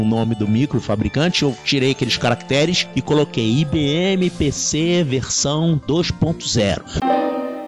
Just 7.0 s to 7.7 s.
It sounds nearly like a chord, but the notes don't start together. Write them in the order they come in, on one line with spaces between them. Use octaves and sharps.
C4 F4 B3 D5 D#4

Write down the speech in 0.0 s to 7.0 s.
nome do micro, fabricante, eu tirei aqueles caracteres e coloquei IBM PC versão 2.0.